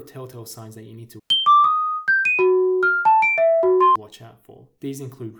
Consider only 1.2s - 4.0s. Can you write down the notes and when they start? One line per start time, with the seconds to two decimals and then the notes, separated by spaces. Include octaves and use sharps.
1.30 G7
1.46 D6
1.64 D#6
2.08 G6
2.25 D#7
2.39 F#4
2.83 F6
3.05 A5
3.22 D7
3.38 E5
3.63 F#4
3.81 C6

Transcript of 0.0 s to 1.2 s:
of telltale signs that you need to